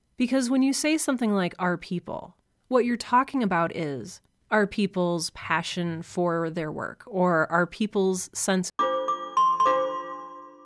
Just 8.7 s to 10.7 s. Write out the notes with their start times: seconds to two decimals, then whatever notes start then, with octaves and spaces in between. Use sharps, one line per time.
8.79 D4 F4 C5 D6
9.08 D6
9.37 C6
9.60 C6
9.66 D4 F4 C5 D6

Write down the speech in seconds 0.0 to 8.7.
Because when you say something like our people, what you're talking about is are people's passion for their work, or are people's sense